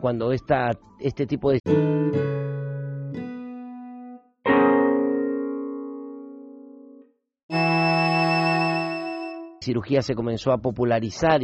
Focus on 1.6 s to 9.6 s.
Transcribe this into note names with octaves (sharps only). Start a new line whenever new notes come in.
D#3 D4 D#4 A4 B4
C#3 C#4 B4
B3 B4
B3 C#4 G#4 A#4 C5
E3 E4 F#4 E7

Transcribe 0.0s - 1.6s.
cuando esta, este tipo de